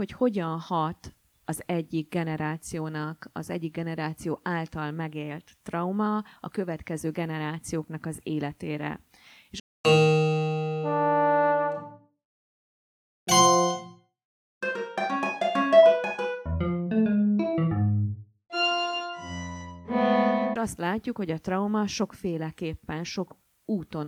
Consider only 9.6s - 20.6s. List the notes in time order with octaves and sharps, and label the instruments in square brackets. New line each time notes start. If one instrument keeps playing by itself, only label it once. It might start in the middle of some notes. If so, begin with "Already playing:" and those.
[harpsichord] D#3
[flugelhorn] D4
[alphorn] F3 [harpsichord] F#5 C6
[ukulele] C5
A#4
G5
C#4
G#5
F5
C#4
E5
B4
G#5
B4
[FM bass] E2
F3
A3
G#3
E4
E3
G#2
[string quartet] F4 F6
F2 B5
G#3 A3 B3 C4 E4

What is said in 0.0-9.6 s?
hogy hogyan hat az egyik generációnak, az egyik generáció által megélt trauma a következő generációknak az életére. És